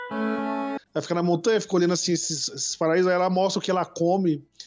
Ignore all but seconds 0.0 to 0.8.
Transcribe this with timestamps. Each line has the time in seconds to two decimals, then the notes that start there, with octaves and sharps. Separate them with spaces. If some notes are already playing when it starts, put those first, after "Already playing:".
Already playing: B4
0.11 A3 C#4
0.38 A3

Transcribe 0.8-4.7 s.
ela fica na montanha, fica olhando assim esses, esses paraísos, aí ela mostra o que ela come.